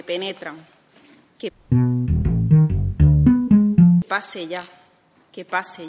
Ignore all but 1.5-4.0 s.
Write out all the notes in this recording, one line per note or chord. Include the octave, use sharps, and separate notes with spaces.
B2
D#1
A1
D#3
F#1
D2
B3
G#3
F3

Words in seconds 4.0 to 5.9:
pase ya, que pase